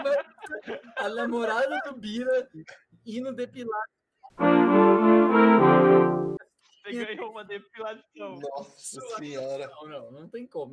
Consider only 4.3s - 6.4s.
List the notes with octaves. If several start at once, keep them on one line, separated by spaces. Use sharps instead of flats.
F3 A#3 D4 F4
G3 D4 F4 A4
A3 D4 F4
A3 C4 E4 A#4
D3 F3 C4 G4